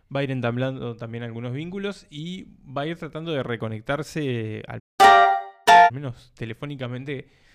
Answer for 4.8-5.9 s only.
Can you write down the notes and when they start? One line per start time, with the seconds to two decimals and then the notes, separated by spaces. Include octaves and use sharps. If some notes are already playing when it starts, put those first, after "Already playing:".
5.00 G4 D5 F5 A#5
5.67 A#4 F5 A5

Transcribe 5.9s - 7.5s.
menos telefónicamente,